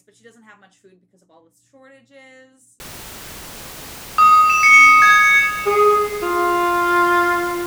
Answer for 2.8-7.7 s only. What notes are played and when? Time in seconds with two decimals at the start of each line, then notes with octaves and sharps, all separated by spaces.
4.18 D#6
4.50 E7
4.63 C#7
5.02 G#6
5.66 G#4
6.22 F4